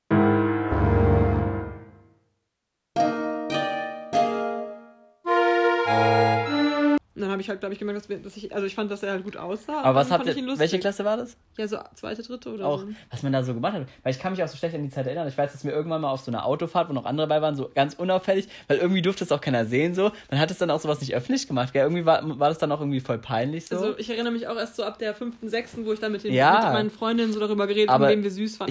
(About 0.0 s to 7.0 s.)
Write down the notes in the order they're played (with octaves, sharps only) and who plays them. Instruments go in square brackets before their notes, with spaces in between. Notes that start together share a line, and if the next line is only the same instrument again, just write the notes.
[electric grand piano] G#2 D#3 E4
[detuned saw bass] D2 [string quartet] G2 A#2 A#3
[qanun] A#3 D#4
D5 D#5 G5
A#3 G#4 D#5 F5
[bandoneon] F4 [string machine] A#4
[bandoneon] A2 F5 G#5
[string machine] D4 [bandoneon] E6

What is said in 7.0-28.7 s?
Und dann habe ich halt, glaube ich, gemerkt, dass, wir, dass ich, also ich fand, dass er halt gut aussah. Aber was habt ich ihr, welche Klasse war das? Ja, so zweite, dritte oder auch, so. was man da so gemacht hat. Weil ich kann mich auch so schlecht an die Zeit erinnern. Ich weiß, dass wir irgendwann mal auf so einer Autofahrt, wo noch andere dabei waren, so ganz unauffällig, weil irgendwie durfte es auch keiner sehen, so. Man hat es dann auch sowas nicht öffentlich gemacht, gell? Irgendwie war, war das dann auch irgendwie voll peinlich, so. Also ich erinnere mich auch erst so ab der fünften, sechsten, wo ich dann mit, den, Ja. mit meinen Freundinnen so darüber geredet habe, wem wir süß fanden.